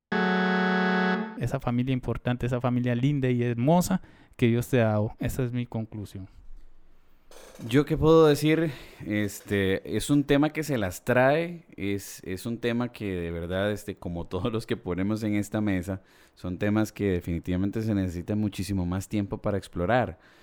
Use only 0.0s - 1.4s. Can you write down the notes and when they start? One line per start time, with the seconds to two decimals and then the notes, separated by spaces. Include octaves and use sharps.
0.12 F#3 A3 G#4